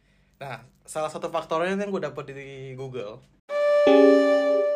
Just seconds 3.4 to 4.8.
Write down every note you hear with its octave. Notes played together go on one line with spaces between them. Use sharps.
D5
C#4 G4 G#4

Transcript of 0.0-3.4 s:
Nah, salah satu faktornya yang gue dapet di Google,